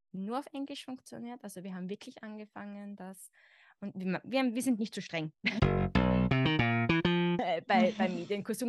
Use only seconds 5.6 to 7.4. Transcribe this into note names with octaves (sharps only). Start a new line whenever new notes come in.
F#1
B1
C3
D#3
A#2
E3
F3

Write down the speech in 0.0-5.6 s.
nur auf Englisch funktioniert. Also wir haben wirklich angefangen, dass und wir, wir, wir sind nicht so streng